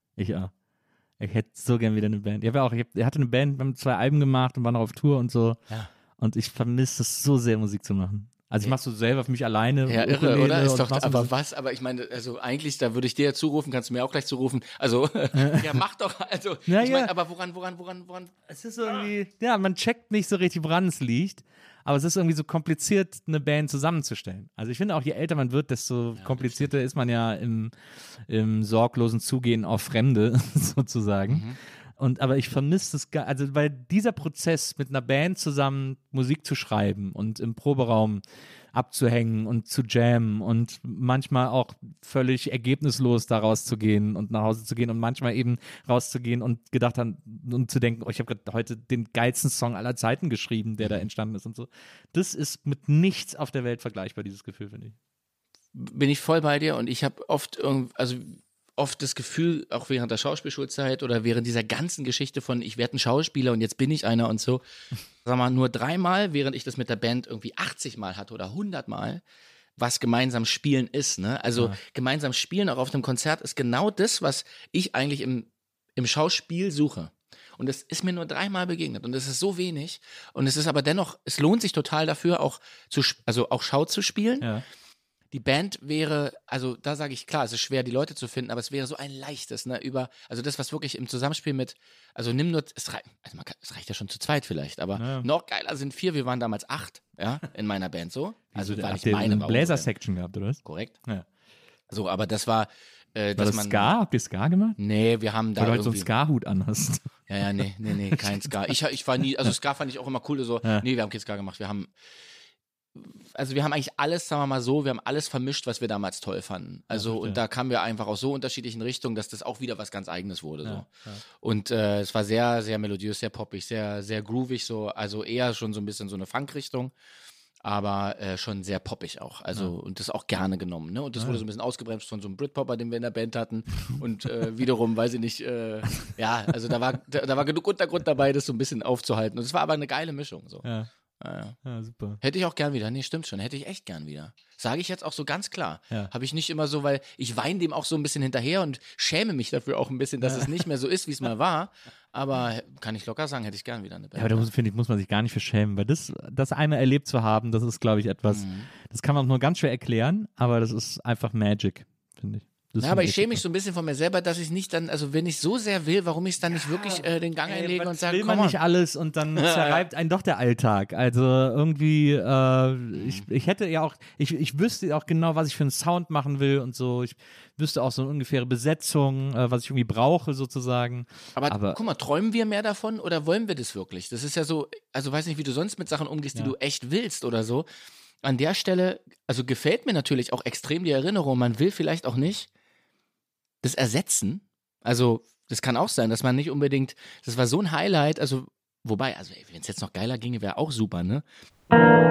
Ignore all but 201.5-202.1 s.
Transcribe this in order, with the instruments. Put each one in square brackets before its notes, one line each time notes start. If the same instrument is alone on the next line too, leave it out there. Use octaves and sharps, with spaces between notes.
[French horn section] D3 E3 [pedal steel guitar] A#3